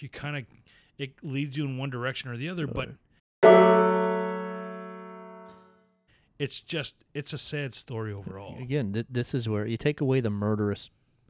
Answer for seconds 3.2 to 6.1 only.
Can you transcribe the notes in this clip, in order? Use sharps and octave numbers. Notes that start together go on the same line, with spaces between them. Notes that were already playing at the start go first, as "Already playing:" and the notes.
F#3 A3 A4 E5 D6